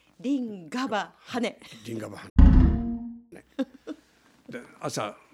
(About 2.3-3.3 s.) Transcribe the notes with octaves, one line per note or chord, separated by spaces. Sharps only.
C#4
C4
E4
A#3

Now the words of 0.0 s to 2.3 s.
リンガバ羽。リンガバ羽。